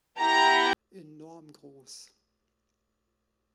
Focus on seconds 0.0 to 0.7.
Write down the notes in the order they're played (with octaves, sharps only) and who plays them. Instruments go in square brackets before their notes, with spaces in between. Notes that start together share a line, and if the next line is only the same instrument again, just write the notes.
[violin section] B3 E4 G4 A#5